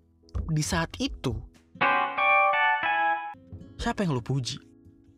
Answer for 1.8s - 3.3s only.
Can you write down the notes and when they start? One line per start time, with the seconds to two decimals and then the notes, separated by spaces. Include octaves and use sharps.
1.81 B3 C#4 F#4 G4 C5
2.18 D5 G5 C#6
2.53 F#5 A5
2.83 E4 G#5